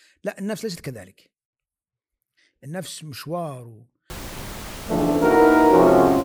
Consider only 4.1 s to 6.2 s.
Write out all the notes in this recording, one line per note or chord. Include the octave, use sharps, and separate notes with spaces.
B1 C#3 E3 F3 A3 D4
A#3 D#4 E4 F#4 A#4 B4
C3 F3 G#3 C#4 F#4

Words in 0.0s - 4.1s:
لا النفس ليست كذلك. النفس مشوار.